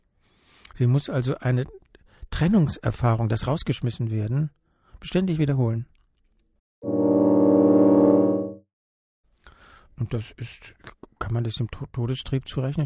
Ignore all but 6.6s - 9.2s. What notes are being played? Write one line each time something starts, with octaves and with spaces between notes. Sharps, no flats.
G2 A#2 D4 D#4 A#4 C#5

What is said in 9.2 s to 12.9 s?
Und das ist, kann man das dem Todestrieb zurechnen?